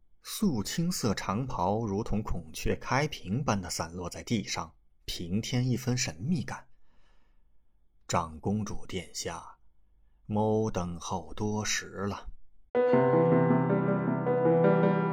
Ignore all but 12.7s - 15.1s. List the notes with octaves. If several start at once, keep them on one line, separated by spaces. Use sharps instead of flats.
B3
C3
E3
C3
C3
G3
G3
C3
B3
E3
G3
G3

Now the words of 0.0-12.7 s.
素青色长袍如同孔雀开屏般的散落在地上，平添一分神秘感。长公主殿下，某等候多时了。